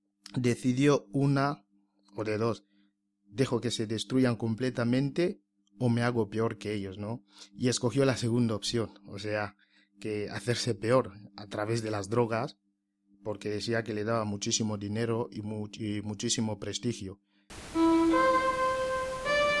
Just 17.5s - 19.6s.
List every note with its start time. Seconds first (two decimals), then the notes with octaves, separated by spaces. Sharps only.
17.75 E4
18.12 C5
18.51 C5
19.26 D5